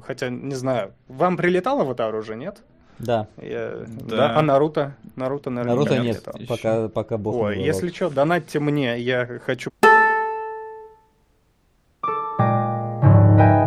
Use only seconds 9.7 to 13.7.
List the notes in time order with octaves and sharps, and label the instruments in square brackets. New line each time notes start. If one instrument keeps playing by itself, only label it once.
[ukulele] A4
[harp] A4 D6
A#2 G#3 G5 D6 A#6
A#1 D#2 G#2 C#3
A#4 B4 D#5 E5 G5 G#5